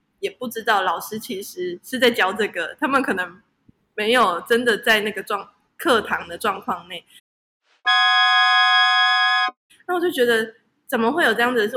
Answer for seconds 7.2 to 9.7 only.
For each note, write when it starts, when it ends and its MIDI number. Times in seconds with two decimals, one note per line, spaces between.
7.86 9.48 78
7.86 9.48 84
7.86 9.48 87
7.86 9.44 92